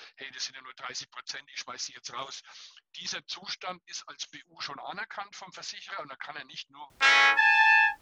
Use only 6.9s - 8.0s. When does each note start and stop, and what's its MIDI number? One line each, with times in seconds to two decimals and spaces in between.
7.02 7.31 57
7.02 7.31 58
7.02 7.31 61
7.02 7.31 64
7.02 7.31 80
7.37 7.90 80
7.37 7.90 81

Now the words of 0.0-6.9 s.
hey, das sind ja nur 30 Prozent, ich schmeiße sie jetzt raus. Dieser Zustand ist als BU schon anerkannt vom Versicherer und da kann er nicht nur,